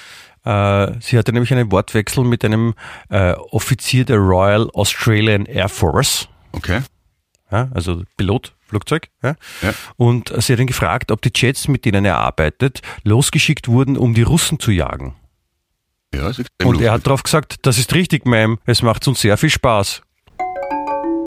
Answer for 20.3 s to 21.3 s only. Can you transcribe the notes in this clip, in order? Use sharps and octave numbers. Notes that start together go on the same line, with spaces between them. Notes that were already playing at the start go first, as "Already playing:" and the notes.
F#4 F#5
C#5
G#5
D4 A5
G#4 C#5 A5
E4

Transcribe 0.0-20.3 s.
Äh, sie hatte nämlich einen Wortwechsel mit einem äh, Offizier der Royal Australian Air Force, Okay. ja, also Pilot, Flugzeug. Ja. Ja. Und sie hat ihn gefragt, ob die Jets, mit denen er arbeitet, losgeschickt wurden, um die Russen zu jagen. Ja, ist Und er lustig. hat darauf gesagt, das ist richtig, Ma'am, es macht uns sehr viel Spaß.